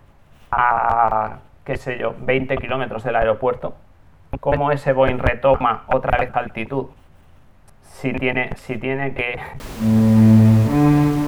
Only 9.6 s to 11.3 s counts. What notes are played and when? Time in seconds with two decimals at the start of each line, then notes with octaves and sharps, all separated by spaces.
9.78 A2
10.68 D3